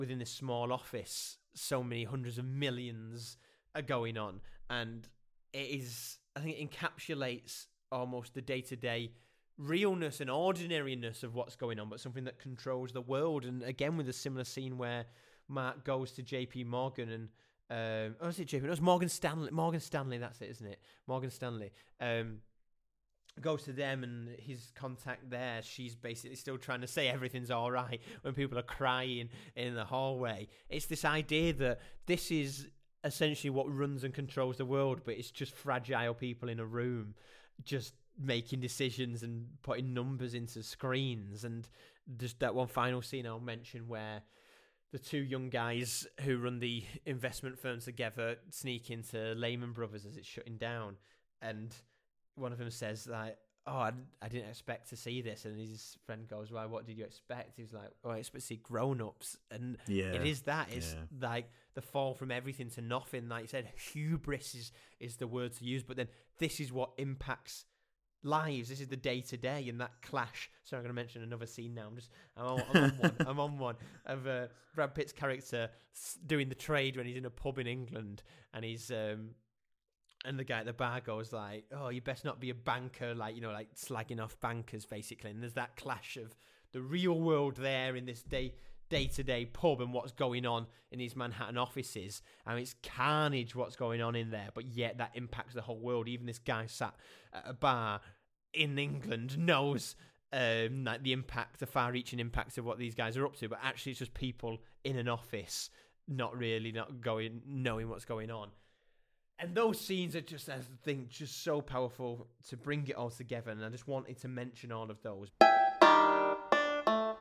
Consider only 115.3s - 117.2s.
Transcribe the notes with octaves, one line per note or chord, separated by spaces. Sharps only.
E5 G5 G#5
D#3 G3 D4 G4
D4
A3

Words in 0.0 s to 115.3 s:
within this small office, so many hundreds of millions are going on, and it is. I think it encapsulates almost the day to day realness and ordinariness of what's going on, but something that controls the world. And again, with a similar scene where Mark goes to JP Morgan and um, oh, is it JP? No, it's Morgan Stanley. Morgan Stanley, that's it, isn't it? Morgan Stanley. Um, goes to them and his contact there she's basically still trying to say everything's all right when people are crying in the hallway it's this idea that this is essentially what runs and controls the world but it's just fragile people in a room just making decisions and putting numbers into screens. And just that one final scene I'll mention where the two young guys who run the investment firm together sneak into Lehman Brothers as it's shutting down, and one of them says like, "Oh, I, I didn't expect to see this," and his friend goes, "Why? What did you expect?" He's like, "Oh, I expect to see grown-ups," and Yeah, it is that. It's yeah. like the fall from everything to nothing. Like you said, hubris is is the word to use, but then this is what impacts lives. This is the day to day, and that clash. So I'm going to mention another scene now. I'm just, I'm on, I'm on one. I'm on one of uh, Brad Pitt's character doing the trade when he's in a pub in England, and he's. Um, and the guy at the bar goes like, "Oh, you best not be a banker," like you know, like slagging off bankers, basically. And there's that clash of the real world there in this day day to day pub and what's going on in these Manhattan offices. I mean, it's carnage what's going on in there, but yet that impacts the whole world. Even this guy sat at a bar in England knows um, like the impact, the far-reaching impact of what these guys are up to. But actually, it's just people in an office, not really not going, knowing what's going on. And those scenes are just, I think, just so powerful to bring it all together. And I just wanted to mention all of those